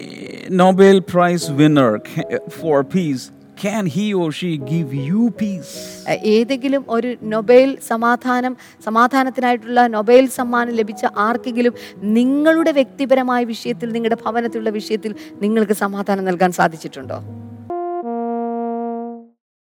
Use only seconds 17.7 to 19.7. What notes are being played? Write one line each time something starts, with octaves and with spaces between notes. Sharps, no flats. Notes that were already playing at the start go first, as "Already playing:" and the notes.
Already playing: F4
A#3